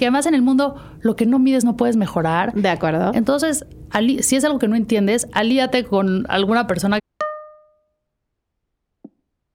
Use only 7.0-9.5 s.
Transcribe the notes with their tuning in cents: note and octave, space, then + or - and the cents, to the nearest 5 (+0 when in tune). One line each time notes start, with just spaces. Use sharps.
D#5 -35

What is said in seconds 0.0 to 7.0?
además en el mundo lo que no mides no puedes mejorar. De acuerdo. Entonces, si es algo que no entiendes, alíate con alguna persona